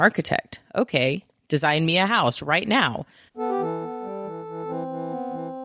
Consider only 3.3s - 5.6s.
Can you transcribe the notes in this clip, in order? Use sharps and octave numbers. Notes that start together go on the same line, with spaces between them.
B3 A4
G4
E3 A4
B3
G3
E3
E3
E3 C4
E3
B3
E3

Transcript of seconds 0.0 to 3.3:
architect. Okay, design me a house right now.